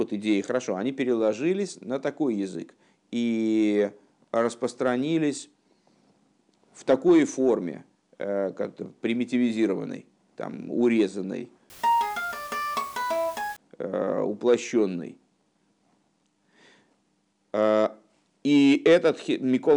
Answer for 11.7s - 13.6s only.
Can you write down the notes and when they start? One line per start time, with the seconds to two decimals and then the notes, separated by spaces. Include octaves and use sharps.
11.83 A#5
12.01 G#4
12.16 F5
12.33 D5
12.52 D5
12.77 C#6
12.96 B4
13.10 E4
13.37 G#5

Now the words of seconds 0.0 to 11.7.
вот идеи, хорошо, они переложились на такой язык и распространились в такой форме, э, как примитивизированной, там, урезанной,